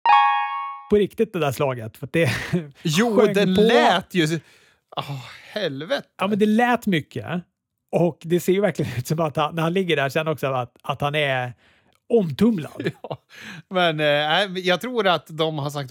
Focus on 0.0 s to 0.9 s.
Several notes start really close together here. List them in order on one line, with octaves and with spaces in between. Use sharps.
A#5 G#5 C#6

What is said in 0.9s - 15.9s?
på riktigt det där slaget. För det jo, den på. lät ju... Oh, helvete! Ja, men det lät mycket. Och det ser ju verkligen ut som att han, när han ligger där sen också att, att han är omtumlad. Ja, men eh, jag tror att de har sagt